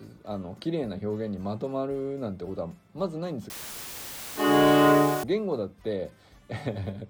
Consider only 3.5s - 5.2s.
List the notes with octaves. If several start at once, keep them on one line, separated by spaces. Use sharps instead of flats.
D3 G#3 F#4